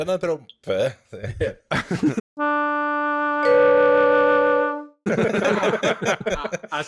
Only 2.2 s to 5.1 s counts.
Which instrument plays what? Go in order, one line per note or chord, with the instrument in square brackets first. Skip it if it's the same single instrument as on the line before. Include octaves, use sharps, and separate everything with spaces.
[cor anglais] D4
[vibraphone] B4 C#5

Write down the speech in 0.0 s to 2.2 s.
enn en promp.